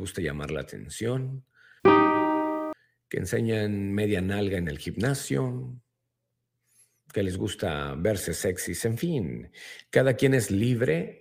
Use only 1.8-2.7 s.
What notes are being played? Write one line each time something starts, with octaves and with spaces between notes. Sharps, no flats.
D#4 G4